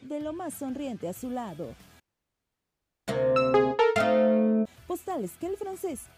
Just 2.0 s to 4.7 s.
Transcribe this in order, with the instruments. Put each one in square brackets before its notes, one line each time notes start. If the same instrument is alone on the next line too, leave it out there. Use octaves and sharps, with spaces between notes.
[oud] D2 C3 A#3
[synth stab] E6
G#4
A4 A#4
[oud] A3 C4 D#4 [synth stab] F5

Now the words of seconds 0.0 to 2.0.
de lo más sonriente a su lado